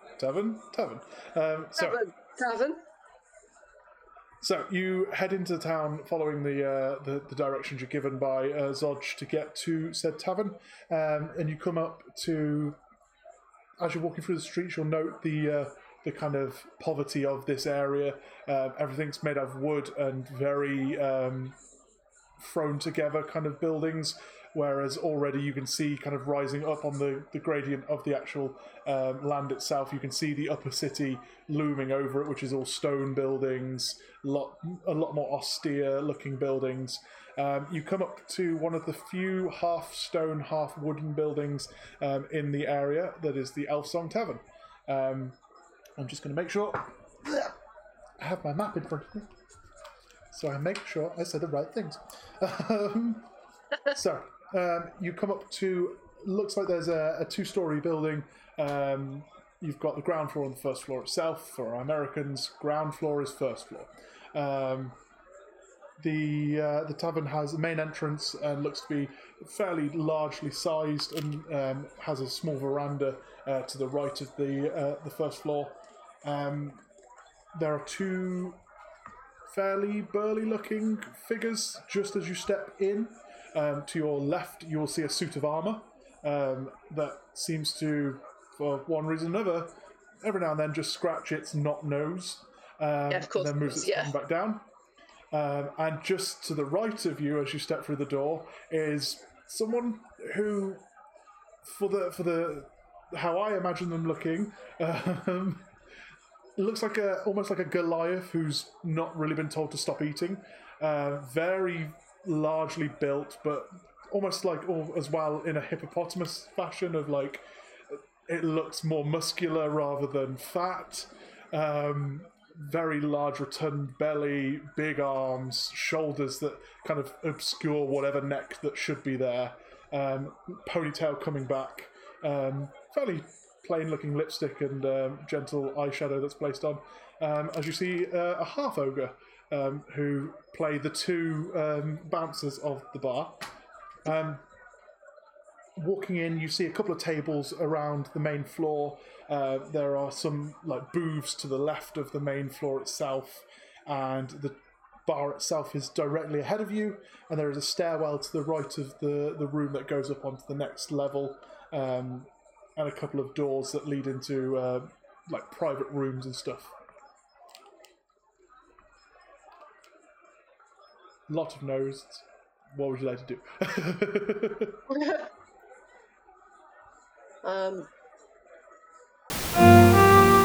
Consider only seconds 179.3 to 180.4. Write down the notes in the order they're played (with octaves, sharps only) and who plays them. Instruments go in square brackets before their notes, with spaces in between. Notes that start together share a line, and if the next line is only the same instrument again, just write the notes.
[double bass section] G2 F3 A#3 [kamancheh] F4
[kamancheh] G4